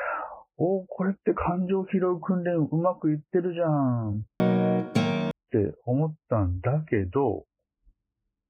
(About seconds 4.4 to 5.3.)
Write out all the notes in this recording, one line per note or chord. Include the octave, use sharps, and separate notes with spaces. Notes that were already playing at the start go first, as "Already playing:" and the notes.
Already playing: B2 F#3 A#3 D#4
F#2 D#3 A#3